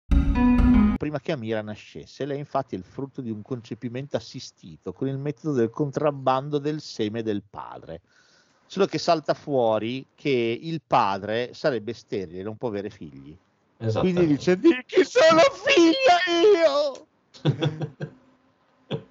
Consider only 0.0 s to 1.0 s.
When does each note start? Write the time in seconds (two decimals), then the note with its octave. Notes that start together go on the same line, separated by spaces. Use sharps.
0.11 C#4
0.35 B3
0.58 B3
0.74 G#3